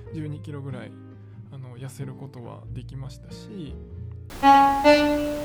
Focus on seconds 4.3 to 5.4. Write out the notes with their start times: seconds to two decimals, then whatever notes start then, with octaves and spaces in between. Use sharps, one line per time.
4.43 C#4
4.85 D4